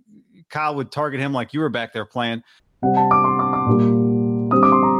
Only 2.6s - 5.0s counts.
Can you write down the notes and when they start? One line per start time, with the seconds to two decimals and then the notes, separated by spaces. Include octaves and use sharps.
2.82 C3 G3 C4 F#5
2.96 A5
3.11 D6
3.24 C6
3.39 D6
3.53 D6
3.66 A#2 G3 A#3
4.51 D3 G3 C4 D#6
4.63 D6
4.72 C6
4.83 A#5